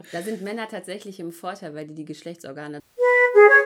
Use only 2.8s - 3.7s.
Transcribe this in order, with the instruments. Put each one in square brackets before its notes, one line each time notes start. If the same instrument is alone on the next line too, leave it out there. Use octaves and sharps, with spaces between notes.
[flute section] B4
G#4
C#5